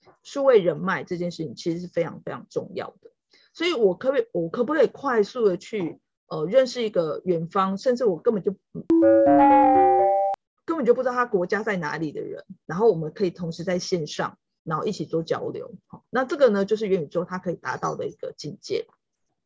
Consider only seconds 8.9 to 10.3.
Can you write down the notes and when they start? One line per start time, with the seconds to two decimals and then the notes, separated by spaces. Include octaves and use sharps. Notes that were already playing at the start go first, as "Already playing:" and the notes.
Already playing: E4
9.02 C#5
9.26 D4 F5
9.39 G#5
9.50 C5 G#5
9.63 G5
9.74 F#4 G5
9.99 D5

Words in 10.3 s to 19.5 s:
根本就不知道他国家在哪里的人，然后我们可以同时在线上，然后一起做交流。好，那这个呢，就是元宇宙它可以达到的一个境界。